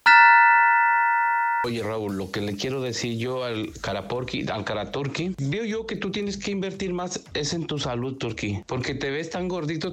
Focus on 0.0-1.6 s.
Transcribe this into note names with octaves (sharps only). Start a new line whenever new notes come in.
A#5 F6 F#6 A6 B6 E7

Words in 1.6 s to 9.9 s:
Oye, Raúl, lo que le quiero decir yo al Caraporqui, al Caraturqui, veo yo que tú tienes que invertir más es en tu salud, Turqui, porque te ves tan gordito,